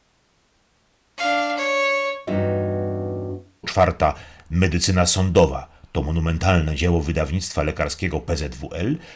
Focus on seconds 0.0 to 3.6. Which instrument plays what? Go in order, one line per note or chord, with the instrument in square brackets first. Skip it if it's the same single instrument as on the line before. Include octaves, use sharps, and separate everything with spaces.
[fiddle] D4 F5
C#5
[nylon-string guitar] E2 G2 C#4 D#4 F#4 E5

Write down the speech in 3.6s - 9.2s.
Czwarta Medycyna sądowa. To monumentalne dzieło wydawnictwa lekarskiego PZWL.